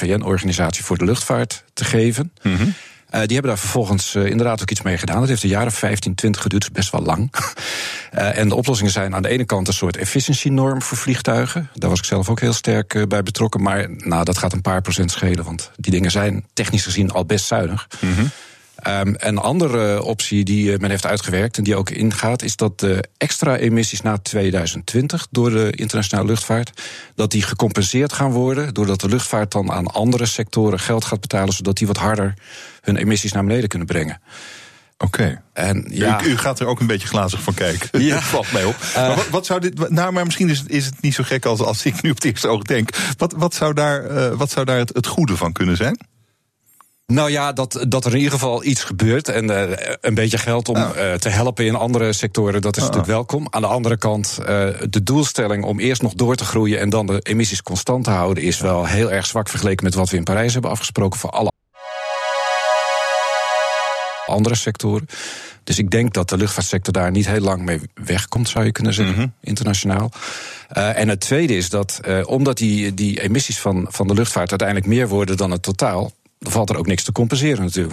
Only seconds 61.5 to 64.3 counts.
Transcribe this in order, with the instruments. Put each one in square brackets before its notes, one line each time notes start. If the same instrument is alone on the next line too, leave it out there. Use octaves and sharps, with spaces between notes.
[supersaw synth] C#5 D#5 F#5 G#5 B5